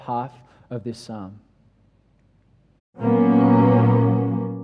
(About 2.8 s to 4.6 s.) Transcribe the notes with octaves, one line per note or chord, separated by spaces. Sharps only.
A#2 F#3 A#3 B3 C#4